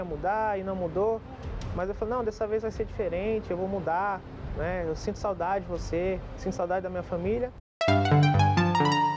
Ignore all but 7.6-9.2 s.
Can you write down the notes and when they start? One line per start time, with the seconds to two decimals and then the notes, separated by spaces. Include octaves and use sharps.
7.81 E5
7.88 G2 F5
8.05 F#5
8.12 D3
8.23 G5
8.34 G2
8.39 G#5
8.57 F3 A5
8.75 A#5
8.80 D3
8.85 B5
8.92 A#5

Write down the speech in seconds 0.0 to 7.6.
mudar e não mudou. Mas eu falei, não, dessa vez vai ser diferente, eu vou mudar, né? Eu sinto saudade de você, sinto saudade da minha família.